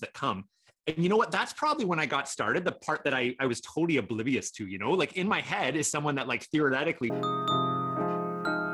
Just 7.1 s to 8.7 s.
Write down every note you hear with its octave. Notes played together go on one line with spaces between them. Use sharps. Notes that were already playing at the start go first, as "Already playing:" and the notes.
Already playing: C3 F3 G#3 D#4
D#6
C3 F3 G#3 D#4 D#6
F3 G#3 D#4
F3 G#3 D#4 F6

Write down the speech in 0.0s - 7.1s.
that come. And you know what? That's probably when I got started. The part that I I was totally oblivious to. You know, like in my head is someone that like theoretically